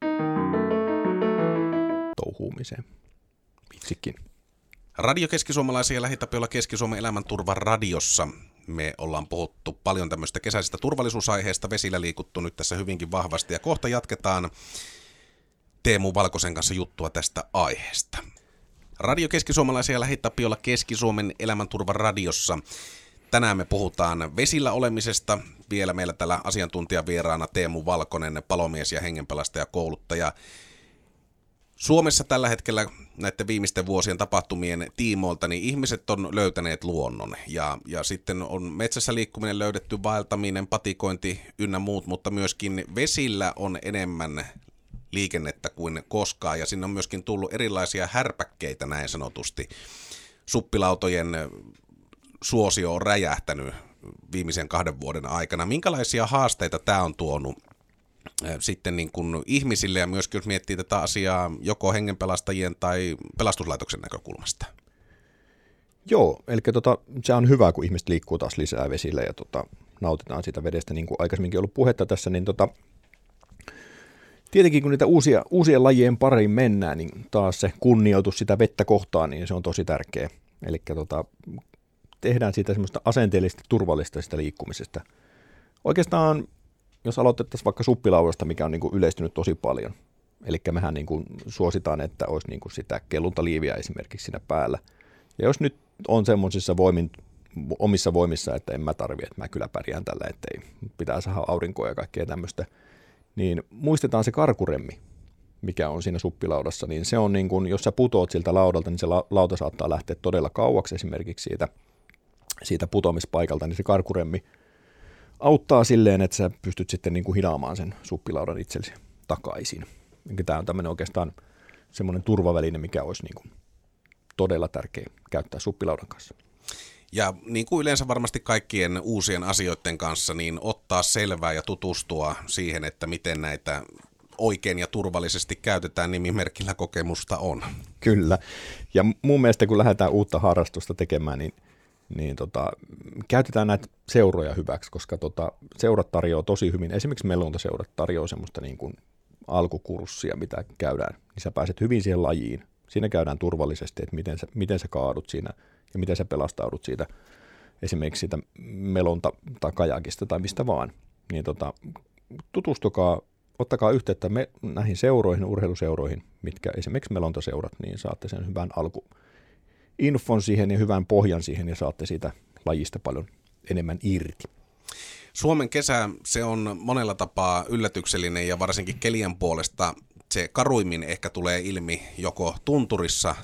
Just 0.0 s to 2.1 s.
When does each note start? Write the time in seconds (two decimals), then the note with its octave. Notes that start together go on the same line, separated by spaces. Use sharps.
0.02 D#4
0.19 D#3
0.36 F#2
0.53 A3
0.70 A3
0.87 D#4
1.05 F#3
1.21 A3
1.38 E3
1.56 E4
1.72 E4
1.89 E4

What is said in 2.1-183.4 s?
touhuumiseen itsekin. Radio Keski-Suomalaisen ja Lähitapiolla Keski-Suomen elämänturva radiossa. Me ollaan puhuttu paljon tämmöistä kesäisistä turvallisuusaiheista, vesillä liikuttu nyt tässä hyvinkin vahvasti ja kohta jatketaan Teemu Valkosen kanssa juttua tästä aiheesta. Radio Keski-Suomalaisen ja Lähitapiolla Keski-Suomen elämänturvan radiossa. Tänään me puhutaan vesillä olemisesta. Vielä meillä täällä asiantuntijavieraana Teemu Valkonen, palomies ja hengenpelastaja kouluttaja. Suomessa tällä hetkellä näiden viimeisten vuosien tapahtumien tiimoilta, niin ihmiset on löytäneet luonnon ja, ja sitten on metsässä liikkuminen löydetty, vaeltaminen, patikointi ynnä muut, mutta myöskin vesillä on enemmän liikennettä kuin koskaan ja sinne on myöskin tullut erilaisia härpäkkeitä näin sanotusti. Suppilautojen suosio on räjähtänyt viimeisen kahden vuoden aikana. Minkälaisia haasteita tämä on tuonut sitten niin kuin ihmisille ja myöskin jos miettii tätä asiaa joko hengenpelastajien tai pelastuslaitoksen näkökulmasta? Joo, eli tota, se on hyvä, kun ihmiset liikkuu taas lisää vesillä ja tota, nautitaan siitä vedestä, niin kuin aikaisemminkin ollut puhetta tässä, niin tota, tietenkin kun niitä uusia, uusien lajien pariin mennään, niin taas se kunnioitus sitä vettä kohtaan, niin se on tosi tärkeä. Eli tota, tehdään siitä semmoista asenteellisesti turvallista sitä liikkumisesta. Oikeastaan jos aloitettaisiin vaikka suppilaudasta, mikä on niin kuin yleistynyt tosi paljon, eli mehän niin kuin suositaan, että olisi niin kuin sitä kelluntaliiviä esimerkiksi siinä päällä. Ja jos nyt on semmoisissa voimin, omissa voimissa, että en mä tarvi, että mä kyllä pärjään tällä, ettei pitää saada aurinkoa ja kaikkea tämmöistä, niin muistetaan se karkuremmi, mikä on siinä suppilaudassa, niin se on niin kuin, jos sä putoat siltä laudalta, niin se lauta saattaa lähteä todella kauaksi esimerkiksi siitä, siitä putoamispaikalta, niin se karkuremmi auttaa silleen, että sä pystyt sitten niin kuin hidaamaan sen suppilaudan itsellesi takaisin. Tämä on tämmöinen oikeastaan semmoinen turvaväline, mikä olisi niin kuin todella tärkeä käyttää suppilaudan kanssa. Ja niin kuin yleensä varmasti kaikkien uusien asioiden kanssa, niin ottaa selvää ja tutustua siihen, että miten näitä oikein ja turvallisesti käytetään nimimerkillä kokemusta on. Kyllä. Ja mun mielestä kun lähdetään uutta harrastusta tekemään, niin– niin tota, käytetään näitä seuroja hyväksi, koska tota, seurat tarjoaa tosi hyvin, esimerkiksi melontaseurat tarjoaa semmoista niin kuin alkukurssia, mitä käydään, niin sä pääset hyvin siihen lajiin. Siinä käydään turvallisesti, että miten sä, miten sä kaadut siinä ja miten sä pelastaudut siitä esimerkiksi siitä melonta tai kajakista tai mistä vaan. Niin tota, tutustukaa, ottakaa yhteyttä me, näihin seuroihin, urheiluseuroihin, mitkä esimerkiksi melontaseurat, niin saatte sen hyvän alku, infon siihen ja hyvän pohjan siihen ja saatte siitä lajista paljon enemmän irti. Suomen kesä, se on monella tapaa yllätyksellinen ja varsinkin kelien puolesta se karuimmin ehkä tulee ilmi joko tunturissa